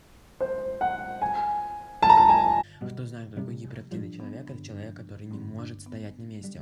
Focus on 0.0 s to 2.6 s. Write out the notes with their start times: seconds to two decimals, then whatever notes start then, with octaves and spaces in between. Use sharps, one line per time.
0.40 C5
0.81 F#5
1.22 G#5
2.03 A5
2.10 A#5
2.17 A5
2.29 G#5